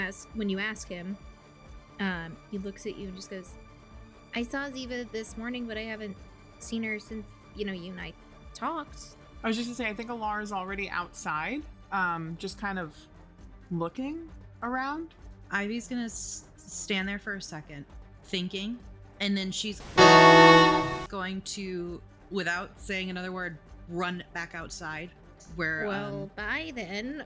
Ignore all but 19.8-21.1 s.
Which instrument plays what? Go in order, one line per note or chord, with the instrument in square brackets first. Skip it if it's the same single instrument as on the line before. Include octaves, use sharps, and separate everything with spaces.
[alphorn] E3 [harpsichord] F#3 D#4 [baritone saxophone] F#4 [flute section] A5 C#6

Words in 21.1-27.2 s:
going to, without saying another word, run back outside where Well, um, bye then.